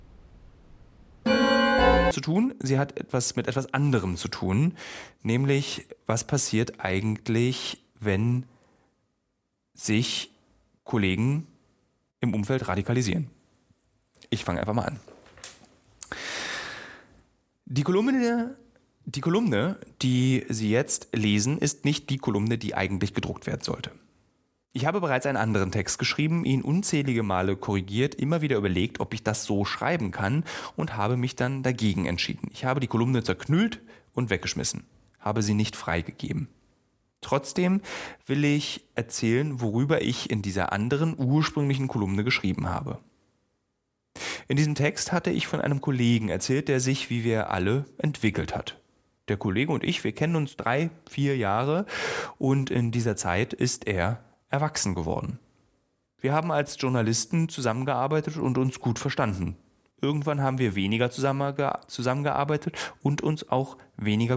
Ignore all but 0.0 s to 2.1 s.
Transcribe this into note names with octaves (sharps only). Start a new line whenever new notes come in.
A#3 C#4 C5 F#6 D7
A#1 A4 B4 F#5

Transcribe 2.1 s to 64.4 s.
zu tun. Sie hat etwas mit etwas anderem zu tun. Nämlich, was passiert eigentlich, wenn sich Kollegen im Umfeld radikalisieren. Ich fange einfach mal an. Die Kolumne, die Kolumne, die Sie jetzt lesen, ist nicht die Kolumne, die eigentlich gedruckt werden sollte. Ich habe bereits einen anderen Text geschrieben, ihn unzählige Male korrigiert, immer wieder überlegt, ob ich das so schreiben kann und habe mich dann dagegen entschieden. Ich habe die Kolumne zerknüllt und weggeschmissen, habe sie nicht freigegeben. Trotzdem will ich erzählen, worüber ich in dieser anderen ursprünglichen Kolumne geschrieben habe. In diesem Text hatte ich von einem Kollegen erzählt, der sich, wie wir alle, entwickelt hat. Der Kollege und ich, wir kennen uns drei, vier Jahre und in dieser Zeit ist er erwachsen geworden. Wir haben als Journalisten zusammengearbeitet und uns gut verstanden. Irgendwann haben wir weniger zusammengearbeitet und uns auch weniger